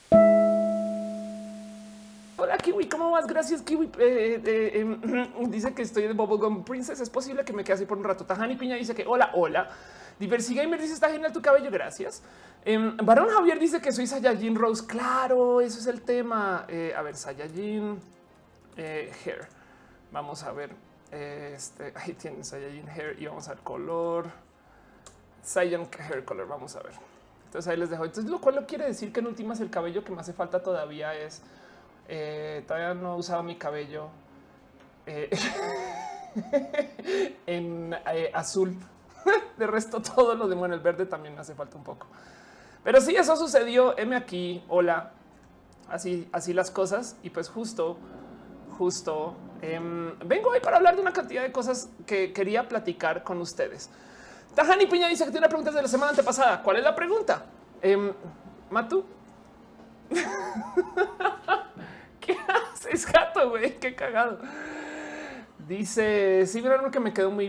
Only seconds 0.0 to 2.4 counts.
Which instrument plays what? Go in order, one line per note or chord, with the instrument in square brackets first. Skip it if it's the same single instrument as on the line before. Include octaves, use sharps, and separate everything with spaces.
[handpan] G#3 E5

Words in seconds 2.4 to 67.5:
Hola, Kiwi. ¿Cómo vas? Gracias, Kiwi. Eh, eh, em, dice que estoy de Bubblegum Princess. Es posible que me quede así por un rato. Tajani Piña dice que hola, hola. Diversi Gamer dice está genial tu cabello. Gracias. Varón em, Javier dice que soy Sayajin Rose. Claro, eso es el tema. a ver, Sayajin Hair. Vamos a ver. Este ahí tienen Sayajin Hair y vamos al color. Cyan Hair Color. Vamos a ver. Entonces ahí les dejo. Entonces, lo cual lo quiere decir que en últimas el cabello que me hace falta todavía es eh, todavía no he usado mi cabello eh, en eh, azul. de resto, todo lo de bueno, el verde también me hace falta un poco. Pero sí, eso sucedió. M aquí. Hola. así, así las cosas. Y pues justo, justo em, vengo hoy para hablar de una cantidad de cosas que quería platicar con ustedes. Tajani Piña dice que tiene una pregunta de la semana antepasada. ¿Cuál es la pregunta? Eh, Matu. ¿Qué haces, gato, güey? Qué cagado. Dice, sí, vieron que me quedó muy